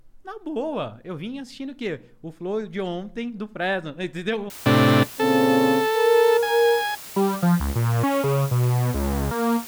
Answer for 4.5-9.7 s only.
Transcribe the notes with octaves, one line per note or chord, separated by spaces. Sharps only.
A2 C3 D4
A#2 C#3 C4 A4
A#4
G#5
G3
F3
C#2
A#2
C#4
C#3
B2
C#2
A#3